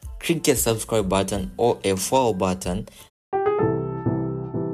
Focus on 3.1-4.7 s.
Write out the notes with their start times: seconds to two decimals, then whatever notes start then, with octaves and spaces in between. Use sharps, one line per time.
3.33 G4
3.46 G#4
3.59 C2 C3 E3 G3 A4
4.05 C2 C3 E3 G3
4.54 C3 E3 G3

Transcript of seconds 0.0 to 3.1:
click a subscribe button or a follow button